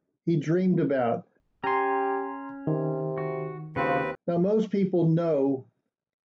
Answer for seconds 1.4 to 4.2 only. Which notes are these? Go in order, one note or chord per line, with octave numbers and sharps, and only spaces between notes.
C#4 G4 G#5 A#5 C6
C3 D#3
F#4
D#2 C#3 F3 C4 F#4 B4